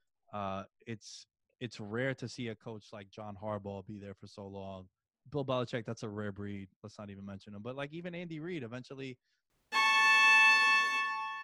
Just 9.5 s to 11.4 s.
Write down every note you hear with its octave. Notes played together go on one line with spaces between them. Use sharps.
A5 C#6